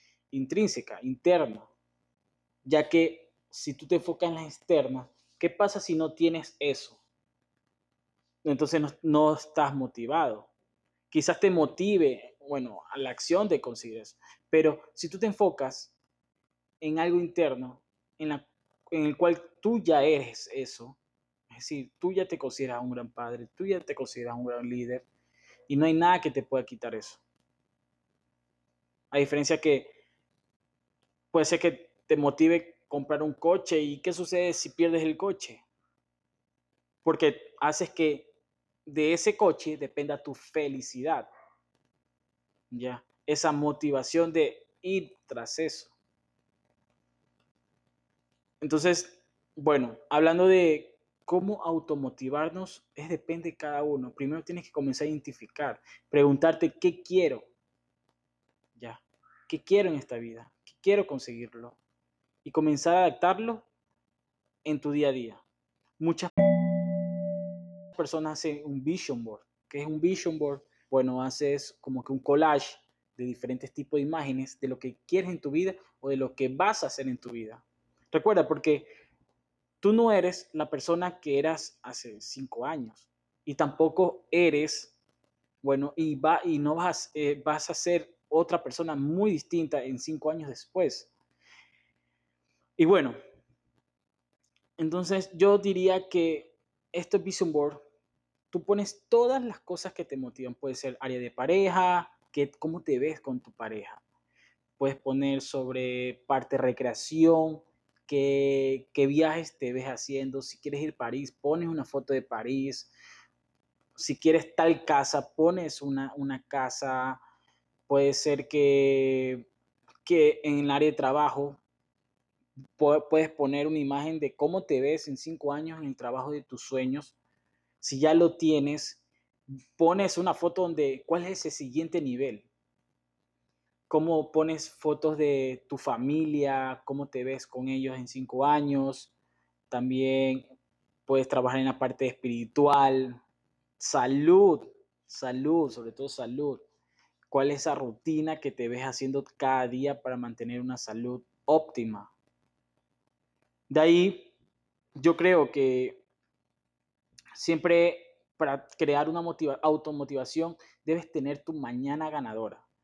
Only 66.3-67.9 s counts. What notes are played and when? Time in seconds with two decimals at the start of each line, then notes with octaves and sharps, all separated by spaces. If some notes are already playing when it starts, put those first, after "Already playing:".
66.38 F3 D5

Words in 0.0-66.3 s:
intrínseca, interna, ya que si tú te enfocas en la externa, ¿qué pasa si no tienes eso? Entonces no, estás motivado. Quizás te motive, bueno, a la acción de conseguir eso, pero si tú te enfocas en algo interno, en el cual tú ya eres eso, es decir, tú ya te consideras un gran padre, tú ya te consideras un gran líder y no hay nada que te pueda quitar eso. A diferencia que puede ser que te motive comprar un coche y ¿qué sucede si pierdes el coche? Porque haces que de ese coche dependa tu felicidad. Ya, esa motivación de ir tras eso. Entonces, bueno, hablando de cómo automotivarnos es depende de cada uno. Primero tienes que comenzar a identificar, preguntarte qué quiero. Ya, qué quiero en esta vida, qué quiero conseguirlo y comenzar a adaptarlo en tu día a día. Muchas